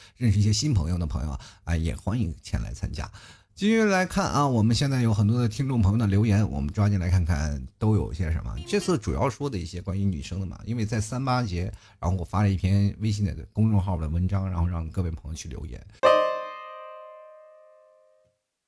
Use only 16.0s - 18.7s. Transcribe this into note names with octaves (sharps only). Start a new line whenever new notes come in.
C5 D5 D#5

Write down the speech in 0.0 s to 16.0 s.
认识一些新朋友的朋友啊，也欢迎前来参加。继续来看啊，我们现在有很多的听众朋友的留言，我们抓紧来看看都有些什么。这次主要说的一些关于女生的嘛，因为在三八节，然后我发了一篇微信的公众号的文章，然后让各位朋友去留言，